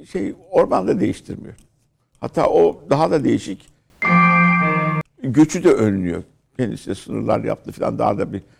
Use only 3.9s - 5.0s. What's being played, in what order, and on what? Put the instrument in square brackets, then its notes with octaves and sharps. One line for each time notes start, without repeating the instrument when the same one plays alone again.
[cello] F3 G5 [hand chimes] D6 C7
[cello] D#3